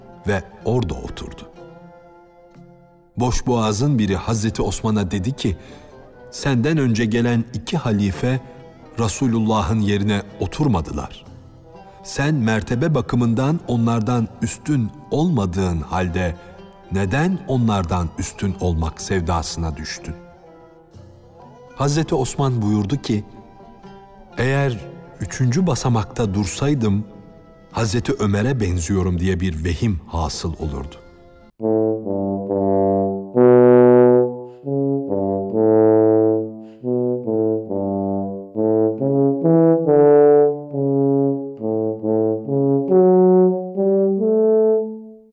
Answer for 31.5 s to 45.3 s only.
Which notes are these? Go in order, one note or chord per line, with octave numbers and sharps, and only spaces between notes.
A2
G2
G2
B2
C#3
G2
A2
B2
A2
G2
A2
C#3
E3
D3
C#3
A2
A2
C#3
F#3
G3
A3